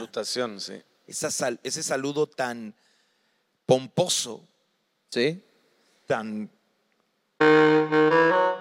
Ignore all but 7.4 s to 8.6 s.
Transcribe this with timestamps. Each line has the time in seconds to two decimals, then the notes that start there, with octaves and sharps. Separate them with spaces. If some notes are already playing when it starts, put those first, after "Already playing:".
Already playing: D#3
7.91 D#3
8.10 E3
8.31 F#3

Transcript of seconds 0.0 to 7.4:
Salutación, sí. Esa sal- ese saludo tan pomposo, ¿Sí? tan